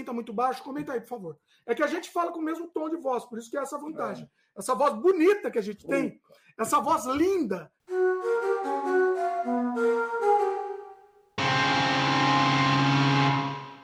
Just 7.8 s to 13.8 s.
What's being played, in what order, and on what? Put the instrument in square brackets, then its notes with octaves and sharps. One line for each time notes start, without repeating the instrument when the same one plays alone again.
[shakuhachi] F#4
A#4
G4
C#4
F#4
F5
B3
A#4
G#4
G4
[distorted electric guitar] C#3 C4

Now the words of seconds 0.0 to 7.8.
tá muito baixo. Comenta aí, por favor. É que a gente fala com o mesmo tom de voz, por isso que é essa vantagem. É. Essa voz bonita que a gente tem, essa voz linda